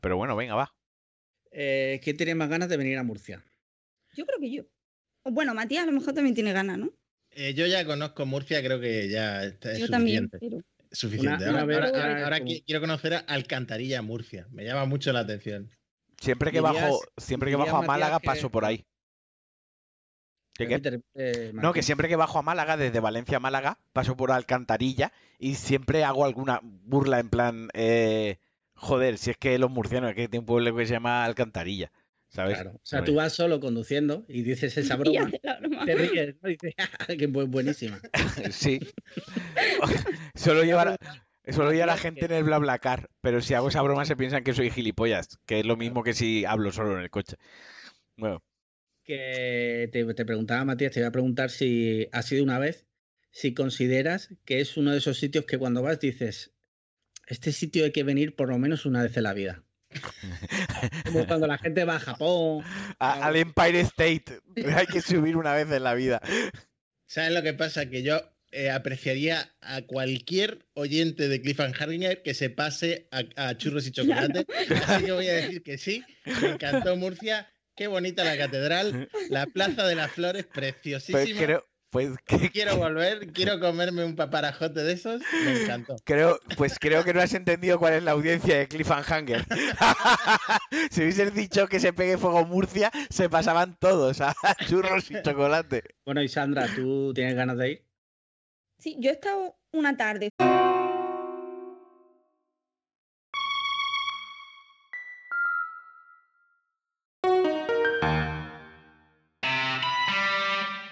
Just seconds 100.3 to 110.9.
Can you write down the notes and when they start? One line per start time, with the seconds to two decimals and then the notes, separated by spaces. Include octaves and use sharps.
100.40 C4 D#4 F4 F#4
103.34 C#6
104.93 B6
105.32 F6
105.45 E6
107.24 F#4
107.44 D#4
107.69 A#4
107.85 G6
108.02 D#2
109.44 C3
109.83 B5
110.09 G3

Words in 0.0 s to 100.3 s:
Pero bueno, venga, va. Eh, ¿Quién tiene más ganas de venir a Murcia? Yo creo que yo. Bueno, Matías a lo mejor también tiene ganas, ¿no? Eh, yo ya conozco Murcia, creo que ya está, es yo también. suficiente. pero- Suficiente. Una- ahora una ahora- ahora- como- quiero conocer a Alcantarilla Murcia. Me llama mucho la atención. Siempre que Dirías- bajo, siempre que bajo a Málaga que- paso por ahí. ¿Qué, repite, No, que siempre que bajo a Málaga, desde Valencia a Málaga, paso por Alcantarilla y siempre hago alguna burla en plan, eh, joder, si es que los murcianos, es que tiene un pueblo que se llama Alcantarilla, ¿sabes? Claro. O sea, tú vas solo conduciendo y dices esa Y broma, hace la broma. te ríes, ¿no? Y dices, "Ah, buenísima. Sí. Solo llevar, solo llevar a Matías, gente en el BlaBlaCar, pero si hago esa broma se piensan que soy gilipollas, que es lo mismo que si hablo solo en el coche. Bueno, Que te, te preguntaba, Matías, te iba a preguntar si ha sido una vez, si consideras que es uno de esos sitios que cuando vas dices, este sitio hay que venir por lo menos una vez en la vida. Como cuando la gente va a Japón. a- al Empire State hay que subir una vez en la vida. ¿Sabes lo que pasa? Que yo eh, apreciaría a cualquier oyente de Cliffhanger que se pase a, a churros y chocolate. Así que voy a decir que sí. Me encantó Murcia. Qué bonita la catedral. La Plaza de las Flores, Pues preciosísima. creo, pues que- Quiero volver, quiero comerme un paparajote de esos. Me encantó. Creo, pues creo que no has entendido cuál es la audiencia de Cliffhanger. si hubieses dicho que se pegue fuego Murcia, se pasaban todos a churros y chocolate. Bueno, y Sandra, ¿tú tienes ganas de ir? Sí, yo he estado una tarde